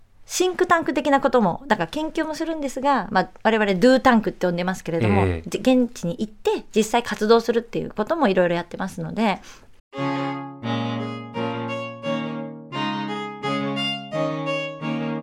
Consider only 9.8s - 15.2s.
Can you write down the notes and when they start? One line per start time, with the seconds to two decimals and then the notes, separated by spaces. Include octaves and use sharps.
9.94 C#3 F3 C#4 G#4
10.64 A#2 G#3 C#4
10.99 G#4
11.34 A#2 F3 C#4 A#4
11.68 C#5
12.03 D#3 A#3 C#4 C#5
12.72 C#3 G#3 D#4 F4
13.07 G#4
13.42 C#3 G#3 C#4 G#4
13.77 F5
14.11 D#3 C#4 D#5
14.46 C#5
14.81 D#3 A#3 C#4 C#5